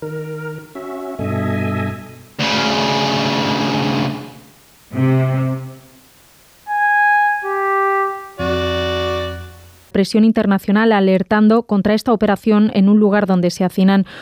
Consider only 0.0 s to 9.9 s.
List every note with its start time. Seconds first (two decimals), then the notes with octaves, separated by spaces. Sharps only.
0.02 D#3 A#4
0.75 C#4 F#4 E5
1.19 G2 B2 A4 D#5 E5 G#5
2.40 D2 C#3
4.94 C3
6.69 G#5
7.44 G4
8.39 F2 F#4 D5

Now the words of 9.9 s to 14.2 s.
presión internacional, alertando contra esta operación en un lugar donde se hacinan